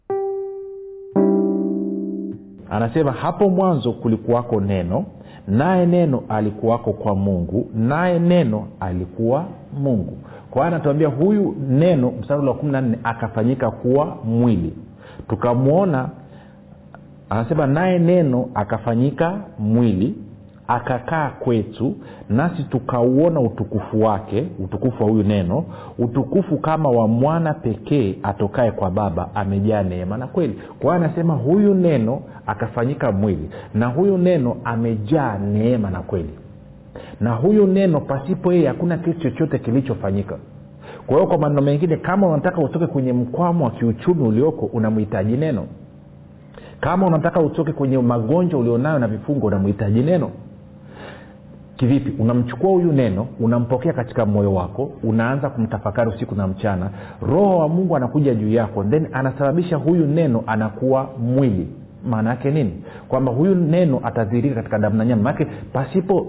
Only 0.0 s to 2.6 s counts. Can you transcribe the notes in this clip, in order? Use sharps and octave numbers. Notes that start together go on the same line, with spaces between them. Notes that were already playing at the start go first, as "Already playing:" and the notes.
G4
G3 C#4 D#4 E4 G4